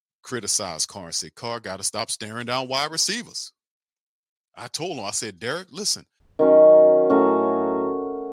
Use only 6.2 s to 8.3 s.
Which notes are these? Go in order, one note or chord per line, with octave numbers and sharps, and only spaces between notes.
D#3 F#3 C#4
A2 F#3 C#4 F#4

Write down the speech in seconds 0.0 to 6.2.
criticize Carr and say, "Carr got to stop staring down wide receivers." I told him, I said, Derek, listen,